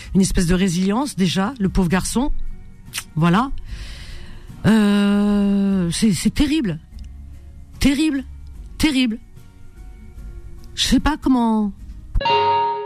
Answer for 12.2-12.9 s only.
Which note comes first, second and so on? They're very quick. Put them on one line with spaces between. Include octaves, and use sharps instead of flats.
C#5 A#5 G#4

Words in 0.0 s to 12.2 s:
une espèce de résilience déjà, le pauvre garçon. Voilà. Euh, c'est terrible, terrible, terrible. Je sais pas comment.